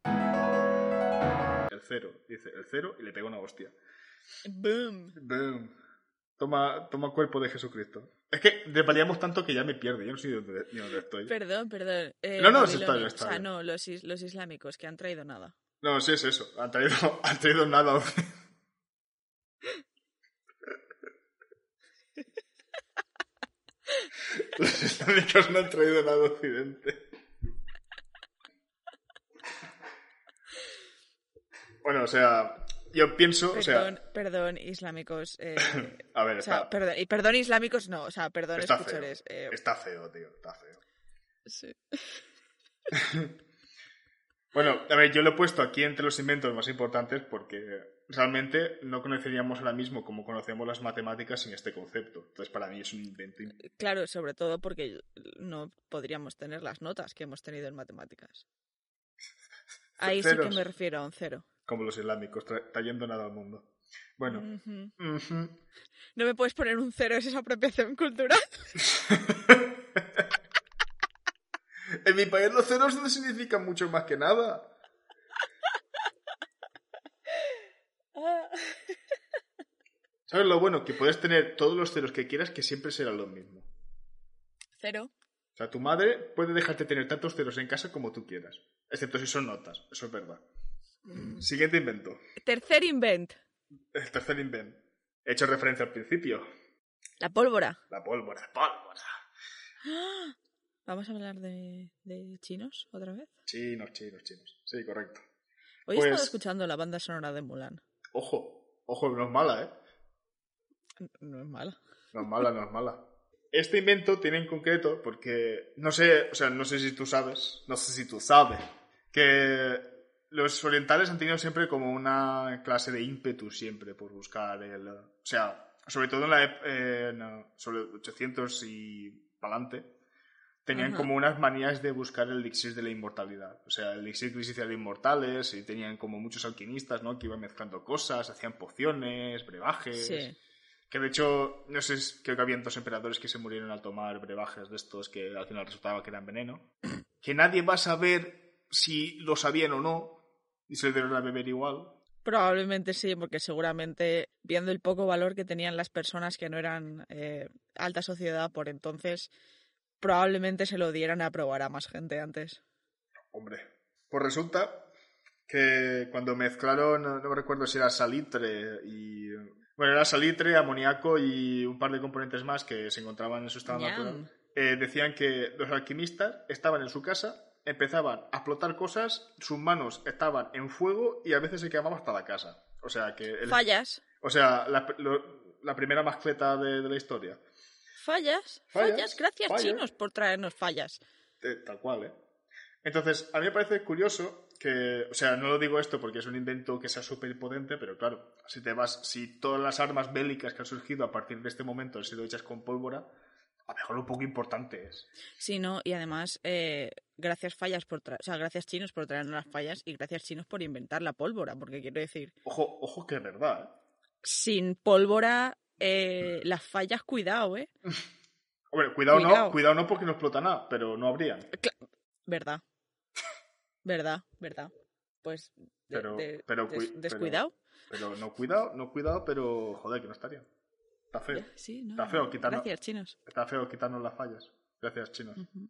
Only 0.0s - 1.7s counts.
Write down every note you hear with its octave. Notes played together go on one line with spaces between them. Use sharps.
G#2 E3 G#3 B3 F#5
E5
C#5
B4
C#5
E5
F#5
G#5
E1 D#2 C#3 E3 F#5
B4
C#5
E5